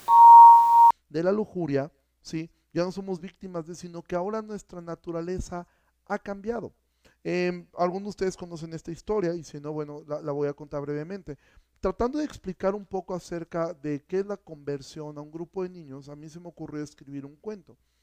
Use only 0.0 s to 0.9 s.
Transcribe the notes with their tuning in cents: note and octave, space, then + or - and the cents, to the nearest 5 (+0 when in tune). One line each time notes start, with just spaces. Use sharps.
A#5 +0 C#6 +0